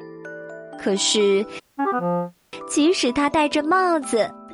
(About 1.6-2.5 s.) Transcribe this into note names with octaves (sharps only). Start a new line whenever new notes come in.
C#4
G4
B3
F3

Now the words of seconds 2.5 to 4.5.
即使他戴着帽子，